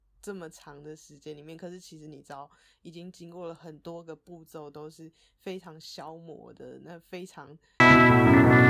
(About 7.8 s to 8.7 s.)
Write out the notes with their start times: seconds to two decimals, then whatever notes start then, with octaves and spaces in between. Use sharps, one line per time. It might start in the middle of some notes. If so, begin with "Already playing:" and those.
Already playing: B2 E4
7.90 B2
8.09 A2
8.26 F#2 E4
8.34 D4
8.45 B2 D4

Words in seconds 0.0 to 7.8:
这么长的时间里面，可是其实你知道，已经经过了很多个步骤，都是非常消磨的，那非常